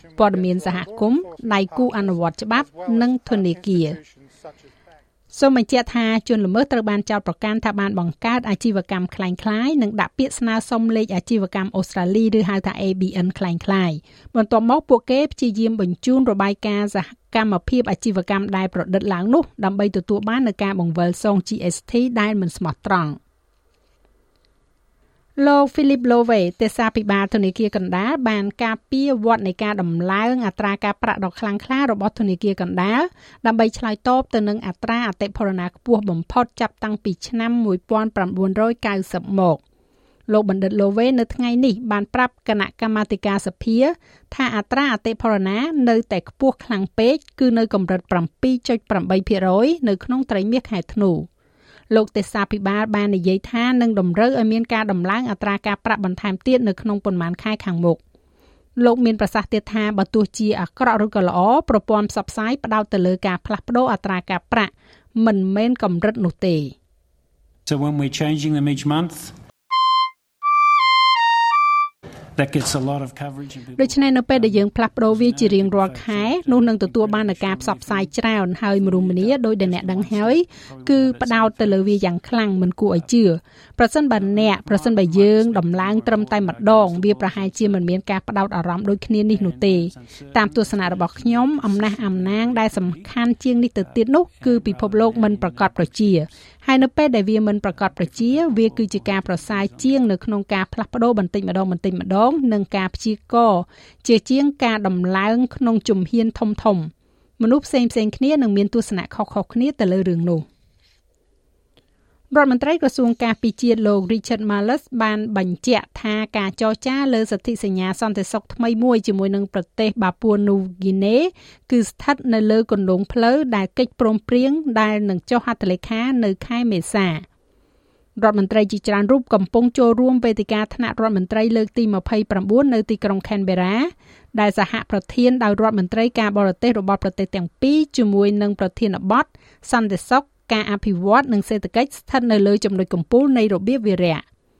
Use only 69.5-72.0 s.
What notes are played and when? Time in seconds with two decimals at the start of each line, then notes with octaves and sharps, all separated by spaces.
69.72 C6
70.44 D6
70.79 C6
71.16 A#5
71.52 D6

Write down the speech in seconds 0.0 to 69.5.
ព័ត៌មានសហគមន៍ដៃគូអនុវត្តច្បាប់និងធនាគារ សូមបញ្ជាក់ថាជនល្មើសត្រូវបានចោទប្រកាន់ថាបានបង្កើតអាជីវកម្មคล้ายៗនិងដាក់ពាក្យស្នើសុំលេខអាជីវកម្មអូស្ត្រាលីឬហៅថា ABN คล้ายៗ បន្ទាប់មកពួកគេព្យាយាមបញ្ជូនរបាយការណ៍សហកម្មភាពអាជីវកម្មដែលប្រឌិតឡើងនោះដើម្បីទទួលបាននូវការបង្វិលសង GST ដែលមិនស្មោះត្រង់។ លោក Philip Lowe ទេសាភិបាលធនាគារកណ្ដាលបានការពារវត្តនៃការដំឡើងអត្រាការប្រាក់ដ៏ខ្លាំងក្លារបស់ធនាគារកណ្ដាល ដើម្បីឆ្លើយតបទៅនឹងអត្រាអតិផរណាខ្ពស់បំផុតចាប់តាំងពីឆ្នាំ 1990មក លោកបណ្ឌិត Lowe នៅថ្ងៃនេះបានប្រាប់គណៈកម្មាធិការសភា ថាអត្រាអតិផរណានៅតែខ្ពស់ខ្លាំងពេកគឺនៅកម្រិត7.8%នៅក្នុងត្រីមាសខែធ្នូ។ លោកទេសាភិបាលបាននិយាយថានឹងតម្រូវឲ្យមានការដំឡើងអត្រាការប្រាក់បន្ថែមទៀតនៅក្នុងប៉ុន្មានខែខាងមុខលោកមានប្រសាសន៍ទៀតថាបើទោះជាអាក្រក់ឬក៏ល្អប្រព័ន្ធផ្សព្វផ្សាយផ្ដោតទៅលើការផ្លាស់ប្ដូរអត្រាការប្រាក់មិនមែនកម្រិតនោះទេ So when we're changing them each month